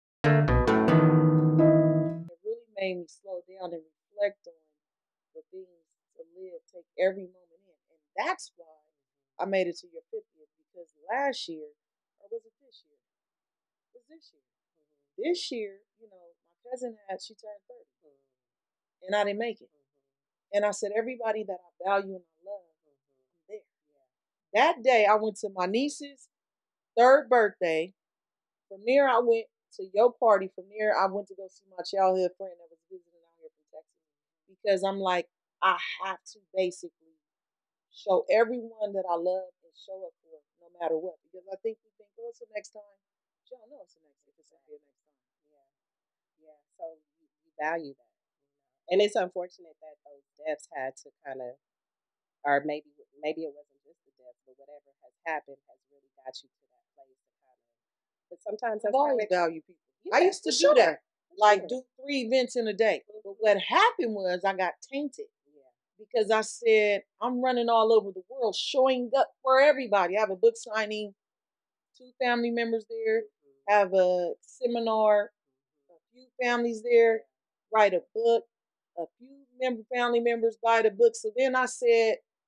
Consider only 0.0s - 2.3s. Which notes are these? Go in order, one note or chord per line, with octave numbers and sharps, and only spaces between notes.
D3 A3 A#3
A#1 B2 B4
F#2 A2 A3
D#3 E3 B3
E4 D#5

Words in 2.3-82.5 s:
it really made me slow down and reflect on the things to live, take every moment in. And that's why I mm-hmm. made it to your 50th because last year, or was it this year? It was this year. Mm-hmm. This year, you know, my cousin had, she turned 30. Mm-hmm. and I didn't make it. And I said, everybody that I value and I love, I'm there. That day, I went to my niece's third birthday. From there, I went to your party. From there, I went to go see my childhood friend that was visiting out here from Texas. Because I'm like, I have to basically show everyone that I love and show up for no matter what. Because I think we think, oh, it's the next time. You don't know it's the next time. It's the next time. Yeah. Yeah. So you, you value that. And it's unfortunate that those deaths had to kind of, or maybe maybe it wasn't just the death, but whatever has happened has really got you to that place to kind of. But sometimes I always value people. Yeah, I used to do sure. that, like sure. do three events in a day. But Mhm. what happened was I got tainted. Because I said I'm running all over the world, showing up for everybody. I have a book signing, two family members there, Mhm. have a seminar, a few families there, write a book, a few member family members buy the book. So then I said,